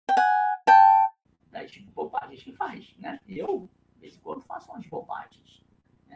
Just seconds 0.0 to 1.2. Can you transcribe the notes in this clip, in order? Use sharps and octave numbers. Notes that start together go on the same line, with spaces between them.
G5
F#5 G#5
G5 A5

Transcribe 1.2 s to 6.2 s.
das bobagens que faz, né? Eu, de vez em quando, faço umas bobagens